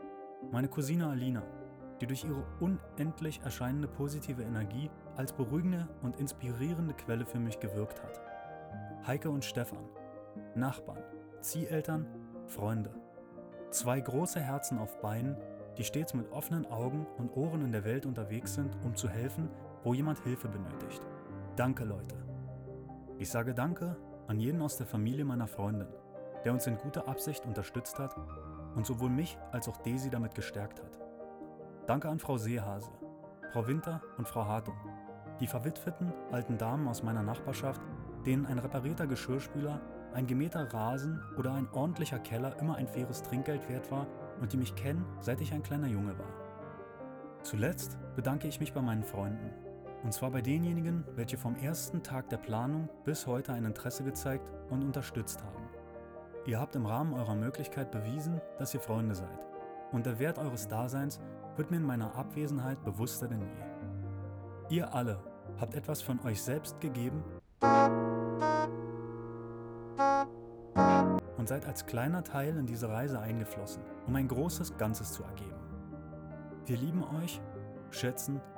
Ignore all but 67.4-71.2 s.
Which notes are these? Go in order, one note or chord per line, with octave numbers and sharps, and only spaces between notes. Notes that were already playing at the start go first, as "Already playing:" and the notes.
A#2 A#3 C#4 E4 G#4 C#5
D#4
C#4
F#2 C#3 F#3 A#3 C#4 D#4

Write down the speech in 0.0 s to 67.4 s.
Meine Cousine Alina, die durch ihre unendlich erscheinende positive Energie als beruhigende und inspirierende Quelle für mich gewirkt hat. Heike und Stefan, Nachbarn, Zieheltern, Freunde. Zwei große Herzen auf Beinen, die stets mit offenen Augen und Ohren in der Welt unterwegs sind, um zu helfen, wo jemand Hilfe benötigt. Danke, Leute. Ich sage Danke an jeden aus der Familie meiner Freundin, der uns in guter Absicht unterstützt hat und sowohl mich als auch Daisy damit gestärkt hat. Danke an Frau Seehase, Frau Winter und Frau Hartung, die verwitweten alten Damen aus meiner Nachbarschaft, denen ein reparierter Geschirrspüler, ein gemähter Rasen oder ein ordentlicher Keller immer ein faires Trinkgeld wert war und die mich kennen, seit ich ein kleiner Junge war. Zuletzt bedanke ich mich bei meinen Freunden, und zwar bei denjenigen, welche vom ersten Tag der Planung bis heute ein Interesse gezeigt und unterstützt haben. Ihr habt im Rahmen eurer Möglichkeit bewiesen, dass ihr Freunde seid. Und der Wert eures Daseins wird mir in meiner Abwesenheit bewusster denn je. Ihr alle habt etwas von euch selbst gegeben